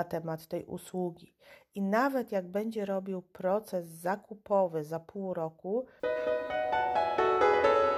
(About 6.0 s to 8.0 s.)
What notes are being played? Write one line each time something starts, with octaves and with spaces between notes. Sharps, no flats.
B4 D#5
B4 D#5
D#5 F#5
F#5 A5
E5 G#5
F#4 A4
G#4 B4
B4
A4 C#5